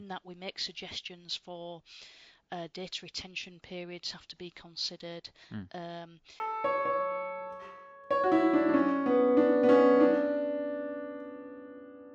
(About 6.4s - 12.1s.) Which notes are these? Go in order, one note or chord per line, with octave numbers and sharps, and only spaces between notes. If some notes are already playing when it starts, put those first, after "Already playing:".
Already playing: A4
C#5
C#5
C#5
F#4
E4
D4
D4
C#4
B3
D4
B3
C#4
D4